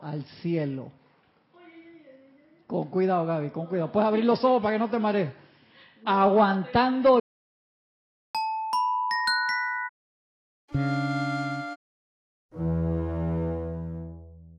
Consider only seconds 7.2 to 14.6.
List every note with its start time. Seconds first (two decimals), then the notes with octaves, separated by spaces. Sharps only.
8.35 A5
8.73 B5
9.11 A#6
9.27 F#6
9.49 B6
10.74 C#3 D4 F5
12.54 E2 E3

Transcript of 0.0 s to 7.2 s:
al cielo. Con cuidado, Gaby, con cuidado. Puedes abrir los ojos para que no te marees. Aguantando